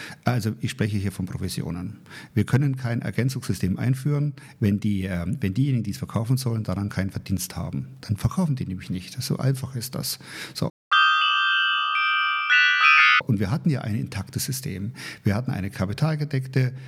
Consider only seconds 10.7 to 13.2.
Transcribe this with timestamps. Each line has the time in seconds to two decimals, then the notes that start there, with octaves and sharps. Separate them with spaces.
10.92 D6 D#6 F6 G6 G7
11.21 E7 F#7
11.95 D7
12.50 F#6 A6 B6 E7 F7
12.81 D#6 E6 G6 D7 D#7
12.97 F6 G#6 A6 C7 C#7 E7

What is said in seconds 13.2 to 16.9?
Und wir hatten ja ein intaktes System. Wir hatten eine kapitalgedeckte